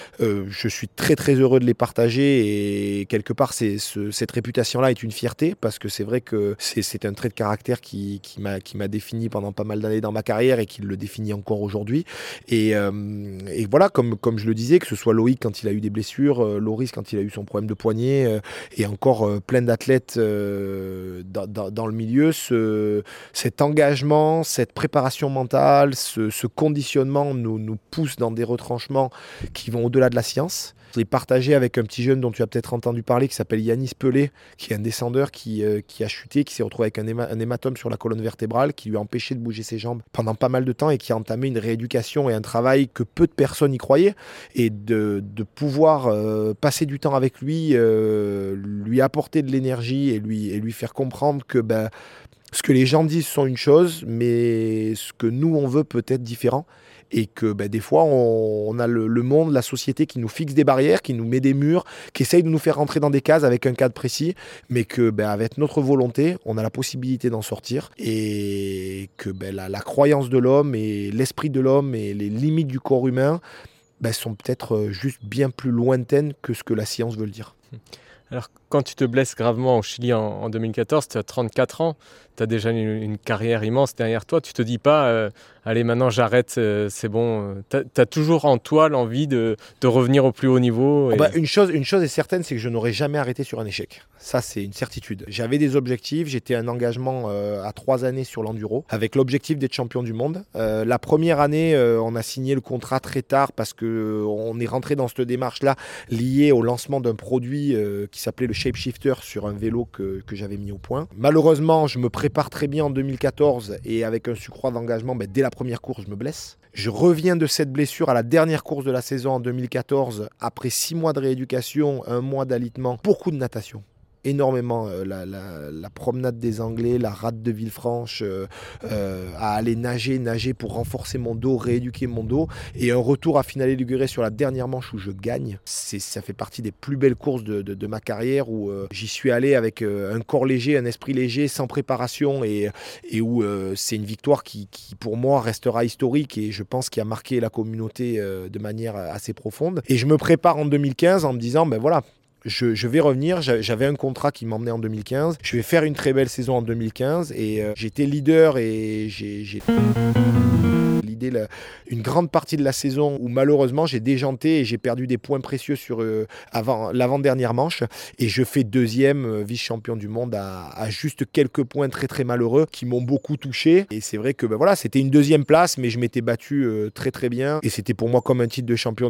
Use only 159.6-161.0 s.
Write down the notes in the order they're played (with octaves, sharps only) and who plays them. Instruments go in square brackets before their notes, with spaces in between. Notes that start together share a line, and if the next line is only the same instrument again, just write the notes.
[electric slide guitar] A#3
A#2 G#3
A#2 A#3
A#2 B3
F#2 B3
E3
A#3
E3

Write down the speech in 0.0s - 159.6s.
je suis très très heureux de les partager et quelque part cette réputation-là est une fierté parce que c'est vrai que c'est un trait de caractère qui, qui m'a défini pendant pas mal d'années dans ma carrière et qui le définit encore aujourd'hui. Et voilà, comme, comme je le disais, que ce soit Loïc quand il a eu des blessures, euh, Loris quand il a eu son problème de poignet, euh, et encore euh, plein d'athlètes dans, le milieu, ce, cet engagement, cette préparation mentale, ce, conditionnement nous, nous pousse dans des retranchements qui vont au-delà de la science. Je l'ai partagé avec un petit jeune dont tu as peut-être entendu parler qui s'appelle Yanis Pelé, qui est un descendeur qui, euh, a chuté, qui s'est retrouvé avec un, hématome sur la colonne vertébrale, qui lui a empêché de bouger ses jambes pendant pas mal de temps et qui a entamé une rééducation et un travail que peu de personnes y croyaient. Et de, de pouvoir euh, passer du temps avec lui, euh, lui apporter de l'énergie et lui, et lui faire comprendre que ben, ce que les gens disent sont une chose, mais ce que nous on veut peut être différent. Et que ben, des fois on, a le, monde, la société qui nous fixe des barrières, qui nous met des murs, qui essaye de nous faire rentrer dans des cases avec un cadre précis, mais que ben, avec notre volonté, on a la possibilité d'en sortir. Et que ben, la, croyance de l'homme et l'esprit de l'homme et les limites du corps humain sont peut-être euh, juste bien plus lointaines que ce que la science veut le dire. Alors, quand tu te blesses gravement au Chili en, 2014, tu as 34 ans, tu as déjà une, carrière immense derrière toi. Tu te dis pas, euh, allez, maintenant j'arrête, euh, c'est bon. Tu as, toujours en toi l'envie de, revenir au plus haut niveau. Oh bah, une, chose, une chose est certaine, c'est que je n'aurais jamais arrêté sur un échec. Ça, c'est une certitude. J'avais des objectifs, j'étais un engagement euh, à trois années sur l'enduro, avec l'objectif d'être champion du monde. la première année, on a signé le contrat très tard parce qu'on est rentré dans cette démarche-là liée au lancement d'un produit qui s'appelait le shapeshifter sur un vélo que, j'avais mis au point. Malheureusement, je me prépare très bien en 2014 et avec un surcroît d'engagement, ben, dès la première course, je me blesse. Je reviens de cette blessure à la dernière course de la saison en 2014, après six mois de rééducation, un mois d'alitement, beaucoup de natation énormément euh, la, promenade des Anglais, la rade de Villefranche, euh, euh, à aller nager, nager pour renforcer mon dos, rééduquer mon dos, et un retour à finaler Liguré sur la dernière manche où je gagne. Ça fait partie des plus belles courses de, ma carrière où j'y suis allé avec un corps léger, un esprit léger, sans préparation, et, et où c'est une victoire qui, qui, pour moi restera historique et je pense qui a marqué la communauté de manière assez profonde. Et je me prépare en 2015 en me disant, ben voilà, je, vais revenir. J'avais un contrat qui m'emmenait en 2015. Je vais faire une très belle saison en 2015 et euh, j'étais leader et j'ai